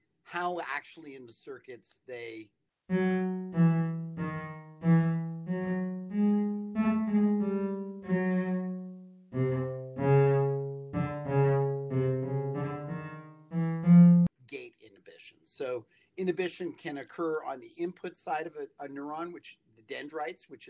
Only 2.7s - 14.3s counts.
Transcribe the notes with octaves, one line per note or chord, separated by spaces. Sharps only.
F#3
E3
D#3
E3
F#3
G#3
A3
G#3
G3
F#3
C3
C#3
D3
C#3
C3
C#3
D3
D#3
E3
F3